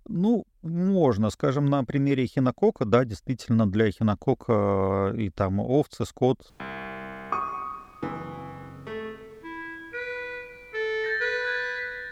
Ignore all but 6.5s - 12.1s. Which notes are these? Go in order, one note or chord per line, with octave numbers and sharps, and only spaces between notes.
C2
C#6 D#6
F#1 E3 C4
A3
E4
B4 D7
A4
G6 A6 A#6
B4
F#6 G#6 A6